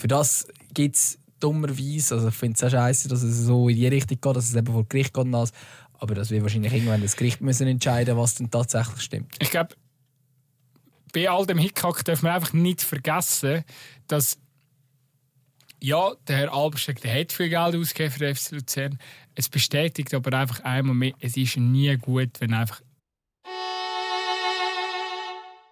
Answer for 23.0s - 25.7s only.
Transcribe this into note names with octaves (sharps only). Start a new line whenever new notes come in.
F#4 A4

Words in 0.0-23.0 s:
Für das gibt es dummerweise. Also ich finde es auch scheiße, dass es so in die Richtung geht, dass es eben vor Gericht geht und alles. Aber dass wir wahrscheinlich irgendwann das Gericht müssen entscheiden was denn tatsächlich stimmt. Ich glaube, bei all dem Hickhack darf man einfach nicht vergessen, dass ja, der Herr Albersteg der hat viel Geld ausgegeben für den FC Luzern. Es bestätigt aber einfach einmal mehr, es ist nie gut, wenn einfach